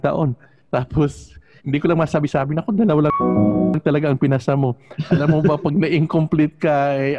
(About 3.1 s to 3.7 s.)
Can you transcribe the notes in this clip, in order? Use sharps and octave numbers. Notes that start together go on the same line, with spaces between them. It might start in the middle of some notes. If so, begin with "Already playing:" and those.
Already playing: C#6
F#3 B3 D#4
G#2
F#3 B3 D#4